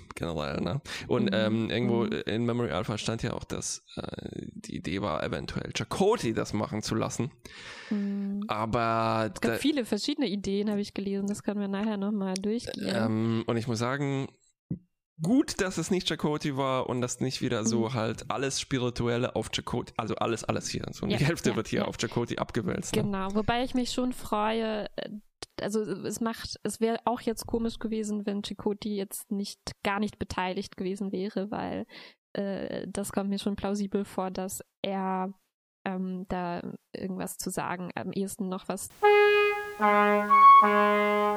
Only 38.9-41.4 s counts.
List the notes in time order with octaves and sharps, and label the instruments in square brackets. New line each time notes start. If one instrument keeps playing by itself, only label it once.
[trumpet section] G#4
G#3
C#6
G#3